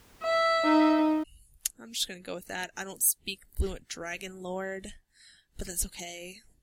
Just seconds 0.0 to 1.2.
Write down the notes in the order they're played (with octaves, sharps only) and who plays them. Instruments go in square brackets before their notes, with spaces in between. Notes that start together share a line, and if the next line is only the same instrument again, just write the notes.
[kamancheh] E5
[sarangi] D#4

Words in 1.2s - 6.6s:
I'm just gonna go with that. I don't speak fluent dragon lord, but that's okay.